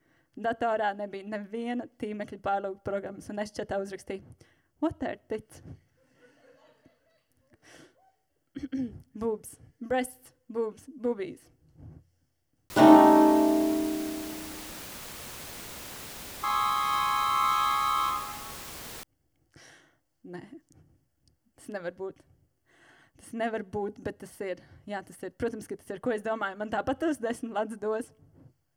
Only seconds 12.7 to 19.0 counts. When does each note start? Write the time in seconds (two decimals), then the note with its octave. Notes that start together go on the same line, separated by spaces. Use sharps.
12.76 G3 A3 C#4 D#4
16.43 G#5 C6 C#6 D#6 E6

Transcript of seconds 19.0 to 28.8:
Nē, tas nevar būt. Tas nevar būt, bet tas ir. Jā, tas ir. Protams, ka tas ir, ko es domāju. Man tāpat tas desmit ladus dos.